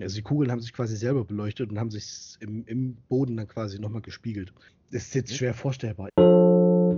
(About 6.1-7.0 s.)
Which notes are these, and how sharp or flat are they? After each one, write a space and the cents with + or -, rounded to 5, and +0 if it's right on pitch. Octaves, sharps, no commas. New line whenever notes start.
F3 +35 D4 +5 A4 +0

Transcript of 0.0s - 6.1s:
Also die Kugeln haben sich quasi selber beleuchtet und haben sich im, im Boden dann quasi nochmal gespiegelt. Das ist jetzt schwer vorstellbar.